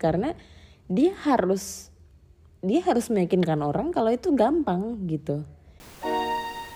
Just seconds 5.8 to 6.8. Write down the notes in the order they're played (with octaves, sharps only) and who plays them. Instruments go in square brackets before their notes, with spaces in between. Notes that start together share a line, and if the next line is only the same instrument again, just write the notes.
[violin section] A#3 D#4 F#4 A#5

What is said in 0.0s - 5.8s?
karena dia harus dia harus meyakinkan orang kalau itu gampang gitu